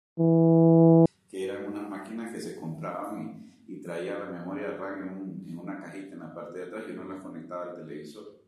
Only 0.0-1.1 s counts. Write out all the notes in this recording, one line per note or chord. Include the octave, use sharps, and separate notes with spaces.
E3